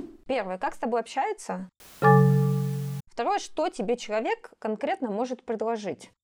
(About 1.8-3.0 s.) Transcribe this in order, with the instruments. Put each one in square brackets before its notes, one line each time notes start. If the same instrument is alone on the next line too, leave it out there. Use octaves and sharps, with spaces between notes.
[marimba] C#3 F#3 A4 G#5 D6 A6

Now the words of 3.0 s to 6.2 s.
Второе, что тебе человек конкретно может предложить?